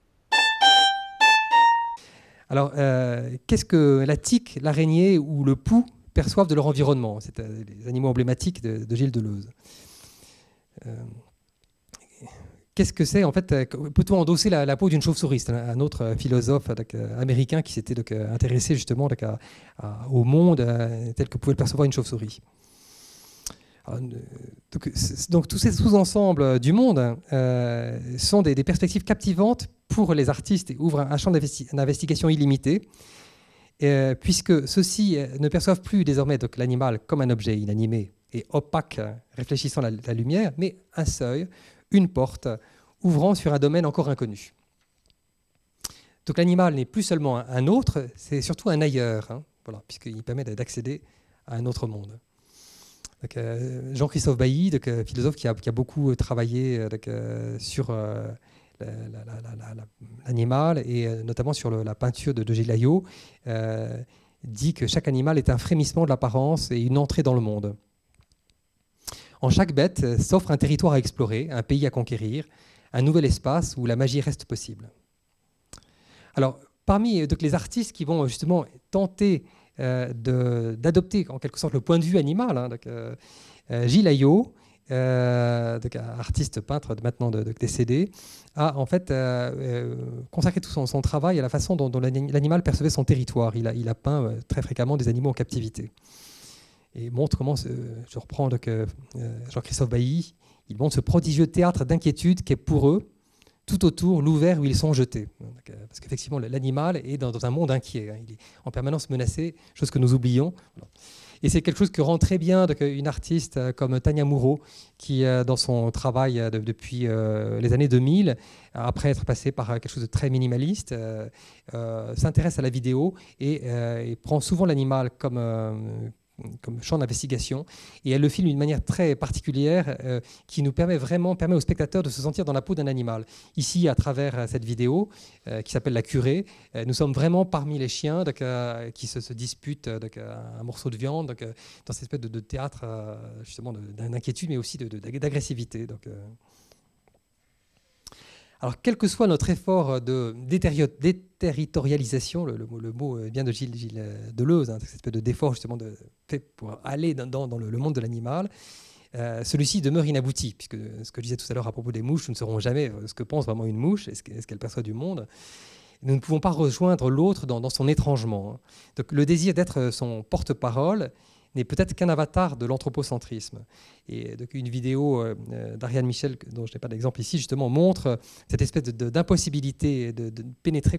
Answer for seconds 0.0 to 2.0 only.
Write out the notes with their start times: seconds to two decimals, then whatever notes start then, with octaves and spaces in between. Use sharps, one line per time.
0.32 A5
0.62 G5
1.21 A5
1.52 A#5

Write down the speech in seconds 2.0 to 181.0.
Alors, qu'est-ce que la tique, l'araignée ou le pou perçoivent de leur environnement C'est les animaux emblématiques de, Gilles Deleuze. Qu'est-ce que c'est en fait Peut-on endosser la, peau d'une chauve-souris? C'est un, autre philosophe américain qui s'était intéressé justement au monde tel que pouvait le percevoir une chauve-souris. Euh, donc, tous ces sous-ensembles du monde euh, sont des, perspectives captivantes pour les artistes et ouvrent un champ d'investigation illimité, euh, puisque ceux-ci ne perçoivent plus désormais l'animal comme un objet inanimé et opaque réfléchissant la, lumière, mais un seuil, une porte ouvrant sur un domaine encore inconnu. Donc l'animal n'est plus seulement un, autre, c'est surtout un ailleurs, hein, voilà, puisqu'il permet d'accéder à un autre monde. Euh, Jean-Christophe Bailly, euh, philosophe qui a, beaucoup euh, travaillé sur l'animal et notamment sur la peinture de, de Gilles dit que chaque animal est un frémissement de l'apparence et une entrée dans le monde. En chaque bête s'offre un territoire à explorer, un pays à conquérir, un nouvel espace où la magie reste possible. Alors, parmi les artistes qui vont justement tenter euh, d'adopter en quelque sorte le point de vue animal. Hein, donc, euh, euh, Gilles Ayot, artiste peintre maintenant de, décédé, a en fait consacré tout son, travail à la façon dont, l'animal percevait son territoire. Il a, il a peint très fréquemment des animaux en captivité. Et montre comment, je reprends Jean-Christophe Bailly, il montre ce prodigieux théâtre d'inquiétude qui est pour eux tout autour l'ouvert où ils sont jetés. Euh, parce qu'effectivement, l'animal est dans, un monde inquiet. Hein. Il est en permanence menacé, chose que nous oublions. Et c'est quelque chose que rend très bien une artiste euh, comme Tania Moreau, qui, euh, dans son travail depuis les années 2000, après être passée par quelque chose de très minimaliste, s'intéresse à la vidéo et prend souvent l'animal comme comme champ d'investigation, et elle le filme d'une manière très particulière euh, qui nous permet vraiment, permet aux spectateurs de se sentir dans la peau d'un animal. Ici, à travers euh, cette vidéo euh, qui s'appelle La Curée, nous sommes vraiment parmi les chiens qui se, disputent un morceau de viande, dans cette espèce de, théâtre justement d'inquiétude, mais aussi d'agressivité. Alors, quel que soit notre effort de déterritorialisation, le, mot vient de Gilles, Gilles Deleuze, hein, cette espèce de d'effort justement de, fait pour aller dans, le, monde de l'animal, euh, celui-ci demeure inabouti, puisque ce que je disais tout à l'heure à propos des mouches, nous ne saurons jamais euh, ce que pense vraiment une mouche, est-ce qu'elle perçoit du monde. Nous ne pouvons pas rejoindre l'autre dans, son étrangement. Hein. Donc, le désir d'être son porte-parole n'est peut-être qu'un avatar de l'anthropocentrisme. Et donc une vidéo euh, euh, d'Ariane Michel, dont je n'ai pas d'exemple ici, justement, montre cette espèce d'impossibilité de, pénétrer